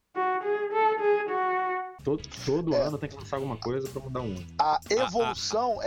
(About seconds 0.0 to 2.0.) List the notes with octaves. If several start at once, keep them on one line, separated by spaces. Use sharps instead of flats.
F#4
G#4
A4
G#4
F#4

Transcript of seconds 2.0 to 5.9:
Todo, todo é. ano tem que lançar alguma coisa para mudar o mundo. A evolução, ah, ah.